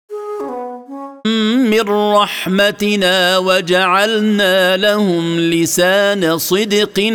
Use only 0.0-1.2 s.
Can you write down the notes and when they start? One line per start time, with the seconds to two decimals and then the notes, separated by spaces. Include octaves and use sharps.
0.10 G#4
0.40 C#4
0.49 B3
0.87 C#4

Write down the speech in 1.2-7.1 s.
من رحمتنا وجعلنا لهم لسان صدق